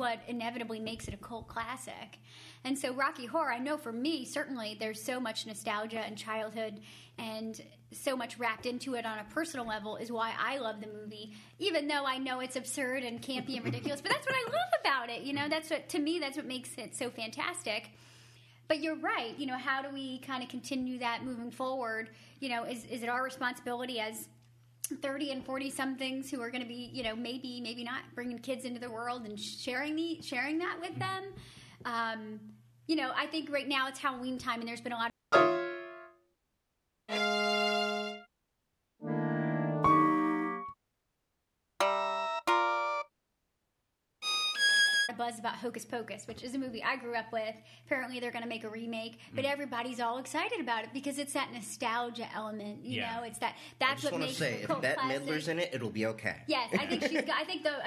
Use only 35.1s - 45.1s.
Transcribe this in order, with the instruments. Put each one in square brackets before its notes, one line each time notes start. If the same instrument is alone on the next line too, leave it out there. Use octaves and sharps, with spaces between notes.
[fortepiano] F4 C#5 E5 D#6 F6
[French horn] G#3 [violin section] F5
[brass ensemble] D#3 A3 D4 [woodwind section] A#3 E4
[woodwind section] F#3 A#3 G4 [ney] D#4 [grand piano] C#6
[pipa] G3 [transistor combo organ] E5 A#5
[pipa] F4 A#4 [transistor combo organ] D5
[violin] D#6
G#6